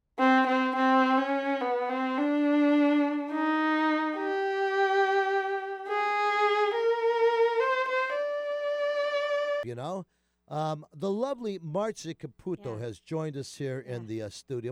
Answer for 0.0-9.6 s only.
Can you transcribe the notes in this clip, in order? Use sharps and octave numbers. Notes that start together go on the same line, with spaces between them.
C4
C4
C4
C#4
B3
C4
D4
D#4
G4
G#4
A#4
C5
C5
D5